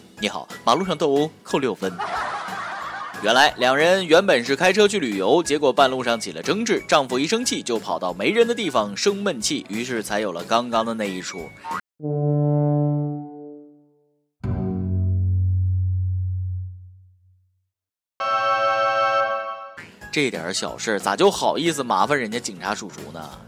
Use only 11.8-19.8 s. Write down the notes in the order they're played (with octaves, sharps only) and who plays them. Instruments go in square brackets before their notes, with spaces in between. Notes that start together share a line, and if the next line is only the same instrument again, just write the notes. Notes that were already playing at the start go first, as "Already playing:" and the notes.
[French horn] D3
[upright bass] F#2 A#3
[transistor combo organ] C#5 E5 G5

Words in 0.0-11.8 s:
你好，马路上斗殴扣六分。原来两人原本是开车去旅游，结果半路上起了争执，丈夫一生气就跑到没人的地方生闷气，于是才有了刚刚的那一出。